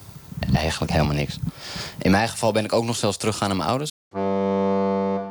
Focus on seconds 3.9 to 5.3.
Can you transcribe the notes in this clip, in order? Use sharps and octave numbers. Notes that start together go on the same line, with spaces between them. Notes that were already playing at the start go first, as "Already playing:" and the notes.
G2